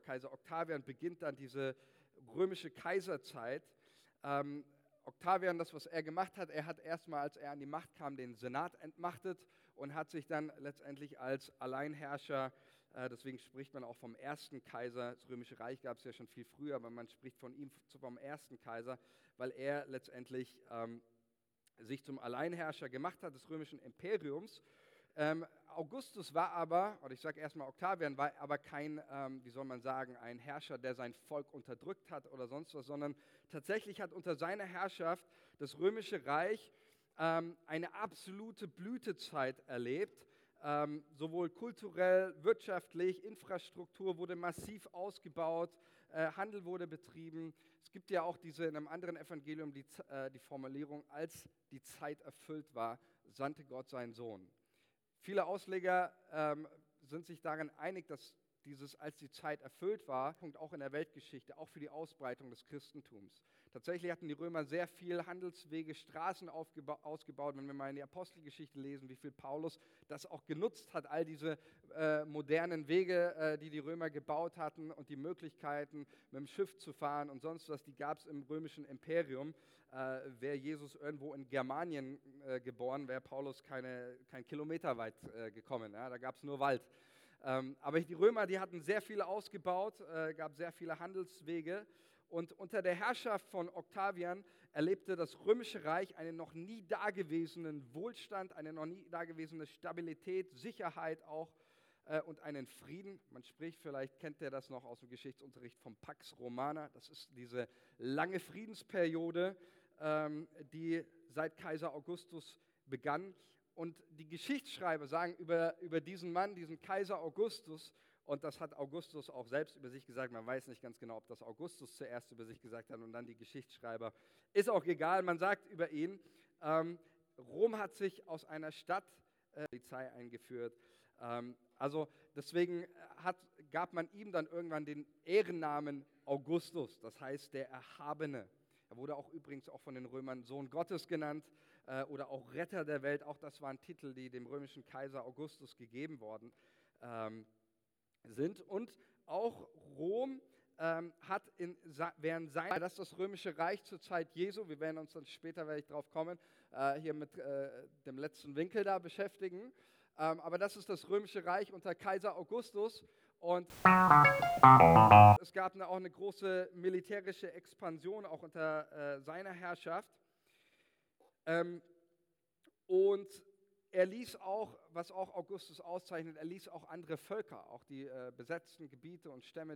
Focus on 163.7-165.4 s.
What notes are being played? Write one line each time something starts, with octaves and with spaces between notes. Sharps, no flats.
F#3
D3
C#5
F5
C3
E2
A2
G#2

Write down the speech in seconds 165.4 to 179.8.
es gab eine, auch eine große militärische Expansion auch unter äh, seiner Herrschaft. Ähm, und er ließ auch, was auch Augustus auszeichnet, er ließ auch andere Völker, auch die äh, besetzten Gebiete und Stämme